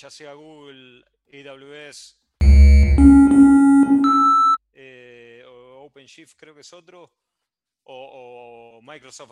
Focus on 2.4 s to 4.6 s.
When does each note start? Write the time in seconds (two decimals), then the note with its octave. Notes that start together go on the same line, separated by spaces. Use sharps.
2.41 C#2
2.98 C#4
3.31 C#4
4.04 E6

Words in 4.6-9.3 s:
eh, o OpenShift, creo que es otro, o, Microsoft